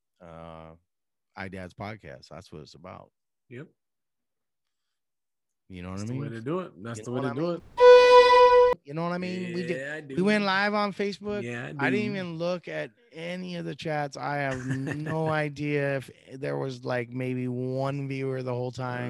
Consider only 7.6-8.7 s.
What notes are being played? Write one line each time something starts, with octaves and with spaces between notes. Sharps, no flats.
B4